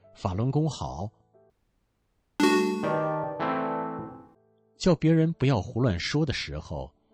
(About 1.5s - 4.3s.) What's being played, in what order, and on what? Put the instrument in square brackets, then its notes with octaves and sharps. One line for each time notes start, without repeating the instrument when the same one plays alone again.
[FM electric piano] G3 A3 [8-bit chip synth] D4 F#4
[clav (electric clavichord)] D#3 G4 [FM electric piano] B4 D5 A5
[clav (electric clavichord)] E3 A3 C4